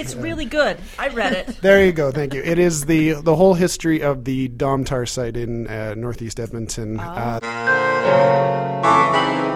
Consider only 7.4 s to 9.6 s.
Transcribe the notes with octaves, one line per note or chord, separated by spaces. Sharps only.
A#2
D3 C5 G6
C#3 F#3 A3 C5
F2 E3 A4 C#6 D6
E3 C4 D#4 G#4 F#7